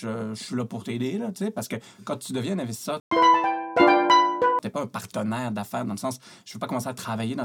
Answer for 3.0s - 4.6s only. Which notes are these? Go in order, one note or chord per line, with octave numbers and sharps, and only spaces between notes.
E4 B4 C6
B5
A5
G5
D4 F4 B4 F5
G5
B5
B4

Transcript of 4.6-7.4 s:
t'es pas un partenaire d'affaires dans le sens, je veux pas commencer à travailler dans